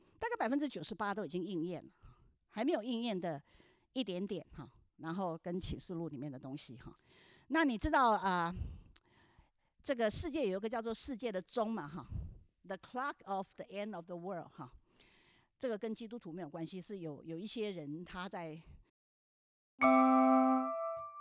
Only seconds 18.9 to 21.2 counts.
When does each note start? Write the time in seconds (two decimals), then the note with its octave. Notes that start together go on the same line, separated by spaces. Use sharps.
19.81 C4 E5 D6 C#7